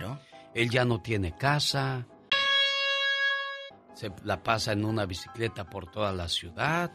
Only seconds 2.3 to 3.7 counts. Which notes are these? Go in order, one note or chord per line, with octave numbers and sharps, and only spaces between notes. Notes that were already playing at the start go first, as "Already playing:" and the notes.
C#5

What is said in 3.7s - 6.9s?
se la pasa en una bicicleta por toda la ciudad.